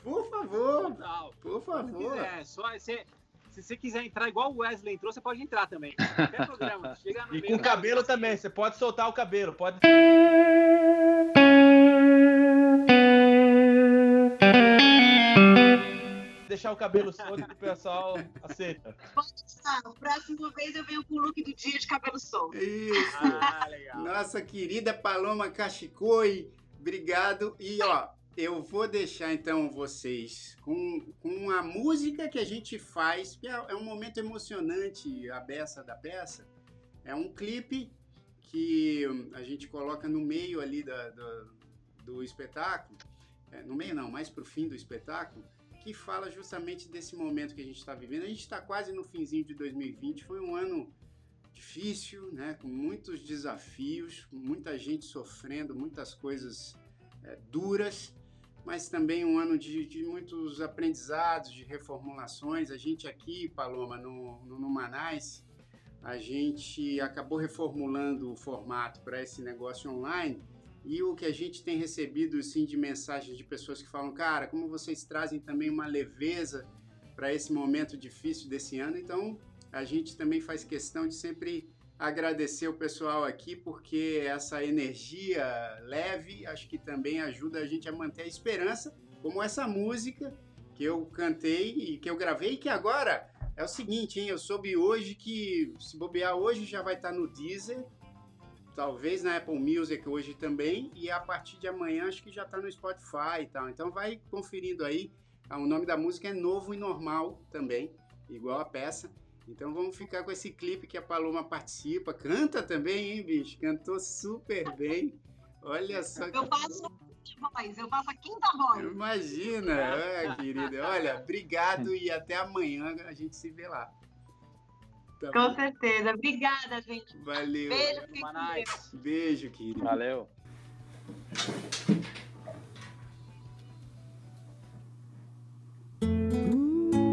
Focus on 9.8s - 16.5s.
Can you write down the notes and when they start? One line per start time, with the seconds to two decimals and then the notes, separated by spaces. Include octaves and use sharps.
9.84 E4
11.37 C#4
12.89 B3
14.42 G3
14.54 B3
14.60 A#3
14.79 C#4
14.99 B3
15.18 A#3
15.37 G3
15.56 B3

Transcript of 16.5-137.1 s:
deixar o cabelo solto que o pessoal aceita. Pode estar. Próxima vez eu venho com o look do dia de cabelo solto. Isso. Ah, legal. Nossa querida Paloma Cachicoi, obrigado. E ó, eu vou deixar então vocês com, com a música que a gente faz, que é, é um momento emocionante, a beça da peça. É um clipe que a gente coloca no meio ali da, da- do espetáculo, É, no meio não, mais pro fim do espetáculo, que fala justamente desse momento que a gente está vivendo. A gente está quase no finzinho de 2020, foi um ano difícil, né? com muitos desafios, muita gente sofrendo, muitas coisas é, duras, mas também um ano de, de muitos aprendizados, de reformulações. A gente aqui, Paloma, no, no Numanais, a gente acabou reformulando o formato para esse negócio online e o que a gente tem recebido assim, de mensagens de pessoas que falam, cara, como vocês trazem também uma leveza para esse momento difícil desse ano, então a gente também faz questão de sempre agradecer o pessoal aqui, porque essa energia leve acho que também ajuda a gente a manter a esperança, como essa música que eu cantei e que eu gravei, e que agora é o seguinte, hein? Eu soube hoje que, se bobear hoje, já vai estar no Deezer, talvez na Apple Music hoje também, e a partir de amanhã acho que já está no Spotify e tal. Então vai conferindo aí. Ah, O nome da música é Novo e Normal também, igual a peça. Então vamos ficar com esse clipe que a Paloma participa. Canta também, hein, bicho? Cantou super bem. Olha só que. Eu quinta voz, eu faço a quinta voz. Imagina, é, querida. Olha, obrigado e até amanhã a gente se vê lá. Tá Com bom? certeza. Obrigada, gente. Valeu. Beijo. Deus. Beijo, querido. Valeu.